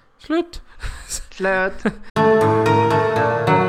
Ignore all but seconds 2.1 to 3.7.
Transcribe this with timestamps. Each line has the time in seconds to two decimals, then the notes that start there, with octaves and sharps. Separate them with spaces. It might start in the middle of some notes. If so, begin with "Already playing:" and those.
2.16 A3
2.41 A2
2.66 A#4
2.90 A3
3.16 A#2
3.47 F#3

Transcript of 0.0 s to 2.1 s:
Slut! Slut!